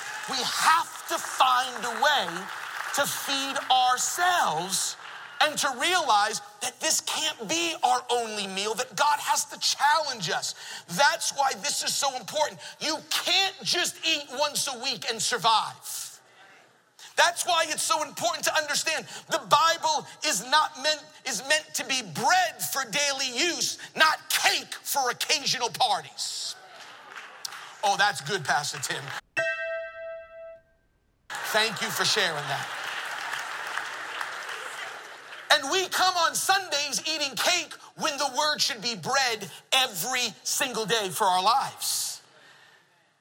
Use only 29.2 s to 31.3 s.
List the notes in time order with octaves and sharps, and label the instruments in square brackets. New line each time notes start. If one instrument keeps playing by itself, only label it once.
[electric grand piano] E5 G6 A#6 E7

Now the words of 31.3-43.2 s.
Thank you for sharing that. And we come on Sundays eating cake when the word should be bread every single day for our lives.